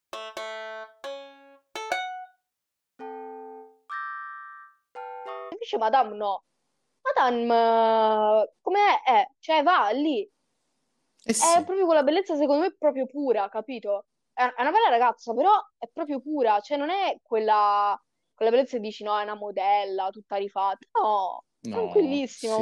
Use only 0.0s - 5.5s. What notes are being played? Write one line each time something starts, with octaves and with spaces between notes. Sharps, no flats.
A3
A3
C#4
A4
F#5
C4 A4 G5 A5
D6 E6 G6 A6 A#6
B4 G5 A5 F6
G4 B4 E5 C#6 D#6